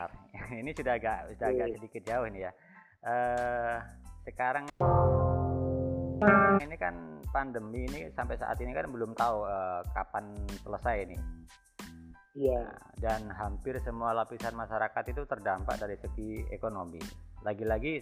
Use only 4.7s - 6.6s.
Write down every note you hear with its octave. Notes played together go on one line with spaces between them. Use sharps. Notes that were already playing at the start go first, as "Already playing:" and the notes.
G1 F2 C3 F3
G#3
G3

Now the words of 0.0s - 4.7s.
Har, ini sudah agak sudah agak sedikit jauh ini ya. Uh, sekarang